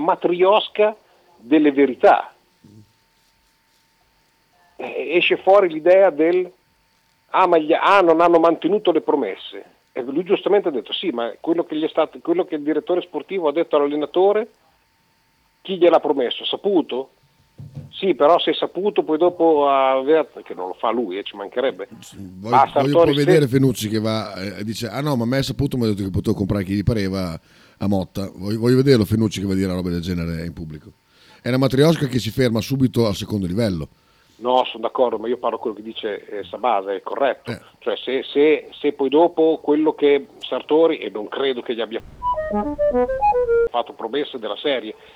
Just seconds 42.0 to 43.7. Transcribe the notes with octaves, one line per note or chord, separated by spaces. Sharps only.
B5
D#5
G#3
D4
D5
B3
C5
G#5
B4
A#4